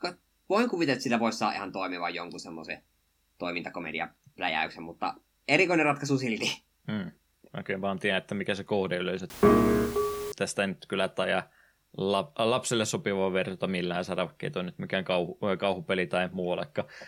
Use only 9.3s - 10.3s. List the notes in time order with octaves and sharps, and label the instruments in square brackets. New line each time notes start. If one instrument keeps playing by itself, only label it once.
[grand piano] C2 A#2 A#3 D#4 [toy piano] G#4
[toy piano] G#4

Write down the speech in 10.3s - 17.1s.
Tästä ei nyt kyllä taja lapselle sopivaa versiota millään saada, vaikka ei nyt mikään kauhu, kauhupeli tai muuallekaan.